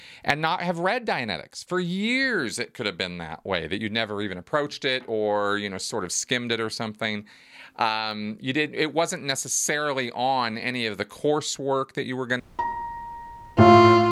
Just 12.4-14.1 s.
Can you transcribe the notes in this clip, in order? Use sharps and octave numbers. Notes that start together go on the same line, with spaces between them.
A#5
A2 A3 F4 F5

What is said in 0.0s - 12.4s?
and not have read Dianetics. For years, it could have been that way, that you'd never even approached it or, you know, sort of skimmed it or something. Um, you did, it wasn't necessarily on any of the coursework that you were going